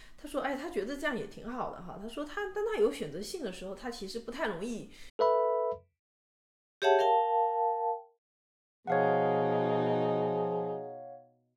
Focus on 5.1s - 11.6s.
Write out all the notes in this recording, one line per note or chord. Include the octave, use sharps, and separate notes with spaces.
A4 B4 E5 B5
G4 G#4 C#5 E5 F#5 A5
A#4 F5 G5 A5
B2 F3 D#4 G#4 C#5 F5 F#5